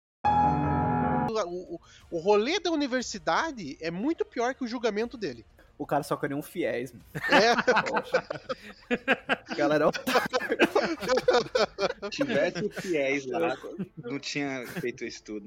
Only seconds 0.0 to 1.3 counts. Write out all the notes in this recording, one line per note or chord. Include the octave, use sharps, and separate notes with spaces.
E1 G#5
D3
E1
E1
D2